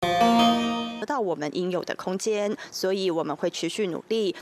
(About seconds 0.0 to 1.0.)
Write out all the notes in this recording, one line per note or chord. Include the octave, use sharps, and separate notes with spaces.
F3
A#3
D#4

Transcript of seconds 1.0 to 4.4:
得到我们应有的空间，所以我们会持续努力。